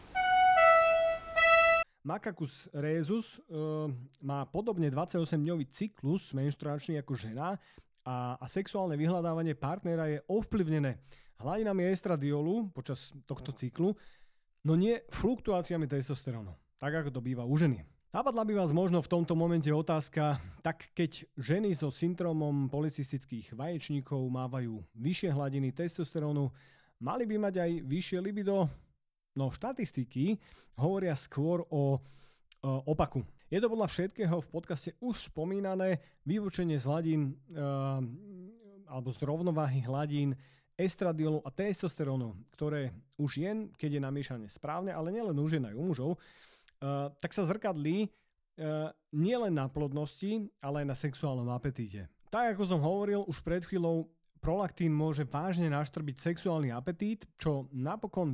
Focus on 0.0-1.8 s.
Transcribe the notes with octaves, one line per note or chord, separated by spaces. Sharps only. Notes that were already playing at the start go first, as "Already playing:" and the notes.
F#5
E5
E5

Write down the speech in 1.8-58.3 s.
Macacus rhesus uh, má podobne 28-dňový cyklus menštruačný ako žena a, a sexuálne vyhľadávanie partnera je ovplyvnené hladinami estradiolu počas tohto cyklu, no nie fluktuáciami testosterónu, tak ako to býva u ženy. Napadla by vás možno v tomto momente otázka, tak keď ženy so syndromom policistických vaječníkov mávajú vyššie hladiny testosterónu, mali by mať aj vyššie libido? No štatistiky hovoria skôr o, o opaku. Je to podľa všetkého v podcaste už spomínané vyvučenie z hladín uh, alebo z rovnováhy hladín estradiolu a testosterónu, ktoré už jen, keď je namiešané správne, ale nielen u žien aj u mužov, uh, tak sa zrkadlí uh, nielen na plodnosti, ale aj na sexuálnom apetíte. Tak ako som hovoril už pred chvíľou, prolaktín môže vážne naštrbiť sexuálny apetít, čo napokon